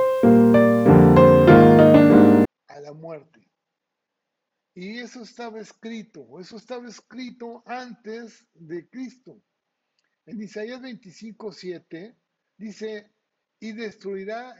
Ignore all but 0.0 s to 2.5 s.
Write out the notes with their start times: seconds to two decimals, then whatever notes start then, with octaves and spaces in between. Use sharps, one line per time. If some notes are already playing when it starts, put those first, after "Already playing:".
Already playing: C5
0.23 A#2 G3 A#3
0.54 D5
0.86 F2 D3 G3 A#3
1.16 C5
1.47 G#2 D#3 A#3 F4
1.79 D#4
1.94 D4
2.10 G#2 G3 A#3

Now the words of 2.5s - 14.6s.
a la muerte. Y eso estaba escrito, eso estaba escrito antes de Cristo. En Isaías 25, 7 dice, y destruirá